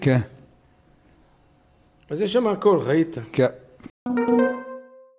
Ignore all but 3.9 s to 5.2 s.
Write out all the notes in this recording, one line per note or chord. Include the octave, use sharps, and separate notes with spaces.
B3
A#4
B3
C5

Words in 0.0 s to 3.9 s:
כן. אז יש שם הכל, ראית. כן.